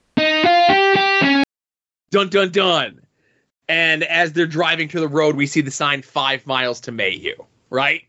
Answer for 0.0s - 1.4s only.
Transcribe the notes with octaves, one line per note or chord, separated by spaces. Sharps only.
D#4
F4
G4
G4
C#4